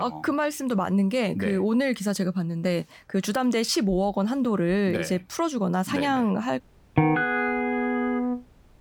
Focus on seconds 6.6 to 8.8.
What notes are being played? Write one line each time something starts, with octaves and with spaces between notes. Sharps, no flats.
D#3 B3
G#4 F#6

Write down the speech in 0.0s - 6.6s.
어, 그 말씀도 맞는 게그 네. 오늘 기사 제가 봤는데 그 주담대 15억 원 한도를 네. 이제 풀어주거나 상향할 네.